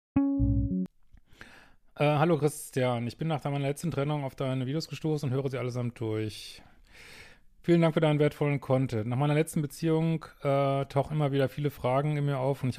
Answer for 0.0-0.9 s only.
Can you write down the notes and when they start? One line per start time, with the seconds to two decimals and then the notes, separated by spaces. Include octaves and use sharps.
0.16 C#4
0.39 A#1 G#2
0.71 F#3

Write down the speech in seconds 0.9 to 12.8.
Äh, hallo Christian, ich bin nach meiner letzten Trennung auf deine Videos gestoßen und höre sie allesamt durch. Vielen Dank für deinen wertvollen Content. Nach meiner letzten Beziehung äh, tauchen immer wieder viele Fragen in mir auf und ich